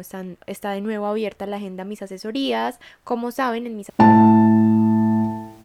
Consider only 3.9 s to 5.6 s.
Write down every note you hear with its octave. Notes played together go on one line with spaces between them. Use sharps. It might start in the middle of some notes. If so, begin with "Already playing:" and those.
A2 A5